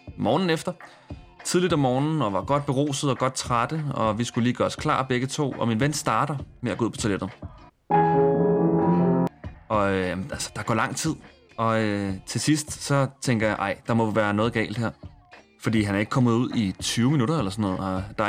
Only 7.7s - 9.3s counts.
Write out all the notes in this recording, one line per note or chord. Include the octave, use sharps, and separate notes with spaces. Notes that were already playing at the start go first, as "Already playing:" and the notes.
E2 G#5
C#3
F1
E3
F2
C3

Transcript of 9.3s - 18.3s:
Og øh, altså, der går lang tid, og øh, til sidst, så tænker jeg, ej, der må være noget galt her. Fordi han er ikke kommet ud i 20 minutter eller sådan noget, og der er